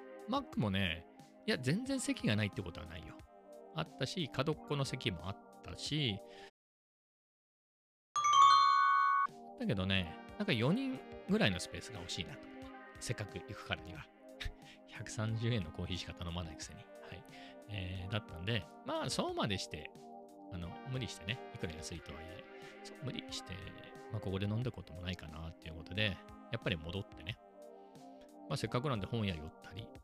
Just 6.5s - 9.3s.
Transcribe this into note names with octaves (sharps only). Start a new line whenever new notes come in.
D6
C#7
C#6
D#6
F#6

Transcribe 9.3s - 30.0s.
だけどね、なんか4人 ぐらいのスペースが欲しいなと思って。せっかく行くからには。130円のコーヒーしか頼まないくせに。はい。えーだったんで、まあ、そうまでして、あの、無理してね、いくら安いとはいえ、無理して、まあ、ここで飲んだこともないかなっていうことで、やっぱり戻ってね、まあ、せっかくなんで本屋寄ったり、